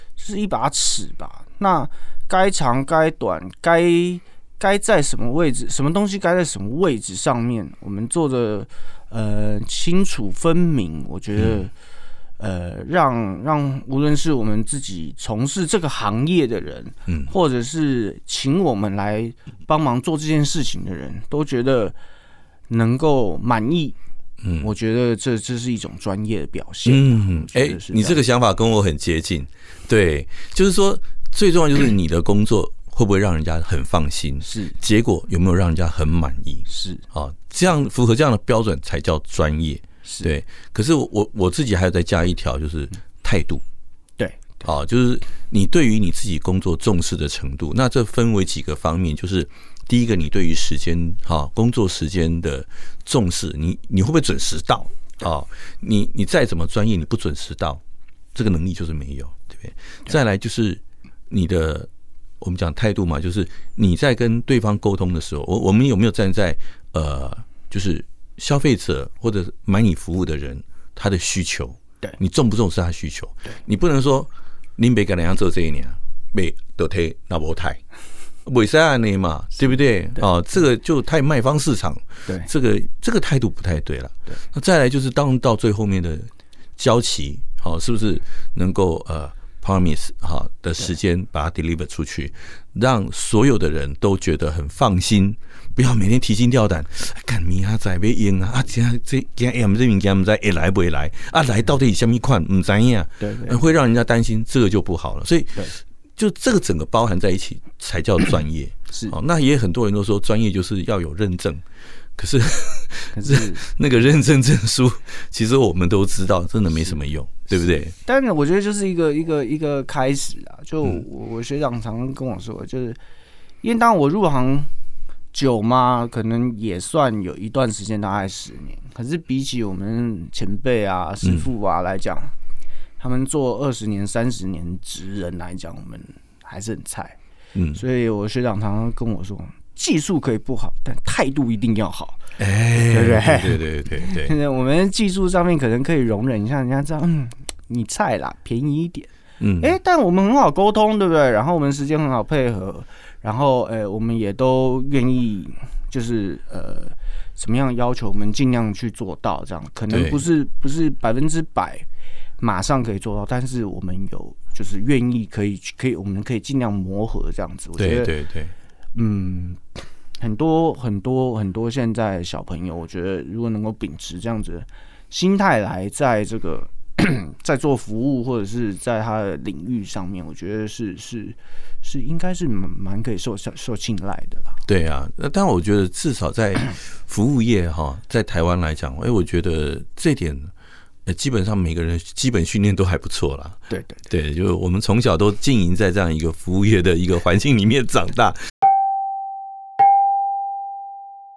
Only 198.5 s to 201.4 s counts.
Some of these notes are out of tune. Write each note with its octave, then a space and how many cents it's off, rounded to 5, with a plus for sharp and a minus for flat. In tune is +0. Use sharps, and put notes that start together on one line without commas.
G5 -5
G5 +20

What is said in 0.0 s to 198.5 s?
是一把尺吧。那该长该短，该该在什么位置，什么东西该在什么位置上面，我们做的。呃，清楚分明，我觉得，呃，让让无论是我们自己从事这个行业的人，嗯，或者是请我们来帮忙做这件事情的人，都觉得能够满意，嗯，我觉得这这是一种专业的表现。嗯，哎，你这个想法跟我很接近，对，就是说最重要就是你的工作。会不会让人家很放心？是，结果有没有让人家很满意？是啊，这样符合这样的标准才叫专业。是对，可是我我自己还要再加一条，就是态度。对，啊，就是你对于你自己工作重视的程度。那这分为几个方面，就是第一个，你对于时间哈工作时间的重视，你你会不会准时到？啊，你你再怎么专业，你不准时到，这个能力就是没有，对不对？再来就是你的。我们讲态度嘛，就是你在跟对方沟通的时候，我我们有没有站在呃，就是消费者或者买你服务的人他的需求？对，你重不重视他需求？对，你不能说林北跟人家做这一年，没得推那 不太，伪善案例嘛，对不对？哦，这个就太卖方市场，对，这个这个态度不太对了。对，那再来就是当到最后面的交期，好，是不是能够呃？Promise 哈的时间把它 deliver 出去，让所有的人都觉得很放心，不要每天提心吊胆，干明啊在被赢啊啊这这这 M 这名家们在一来不会来啊来到底什么款唔知呀？对，会让人家担心，这个就不好了。所以，就这个整个包含在一起才叫专业。是，那也很多人都说专业就是要有认证。可是，可是 那个认证证书，其实我们都知道，真的没什么用，对不对？但是我觉得就是一个一个一个开始啊。就我我学长常常跟我说，就是因为当我入行久嘛，可能也算有一段时间，大概十年。可是比起我们前辈啊、师傅啊来讲，他们做二十年、三十年职人来讲，我们还是很菜。嗯，所以我学长常常跟我说。技术可以不好，但态度一定要好。哎，对不对？对对对对现在 我们技术上面可能可以容忍一下，人家这样，嗯，你菜啦，便宜一点。嗯，哎，但我们很好沟通，对不对？然后我们时间很好配合，然后，哎，我们也都愿意，就是呃，什么样要求，我们尽量去做到。这样可能不是不是百分之百马上可以做到，但是我们有就是愿意可以可以，我们可以尽量磨合这样子。我觉得，对对对，嗯。很多很多很多现在小朋友，我觉得如果能够秉持这样子的心态来在这个在做服务或者是在他的领域上面，我觉得是是是应该是蛮蛮可以受受青睐的啦。对啊，那但我觉得至少在服务业哈，在台湾来讲，哎，我觉得这点。呃，基本上每个人基本训练都还不错啦。对对对，就是我们从小都经营在这样一个服务业的一个环境里面长大，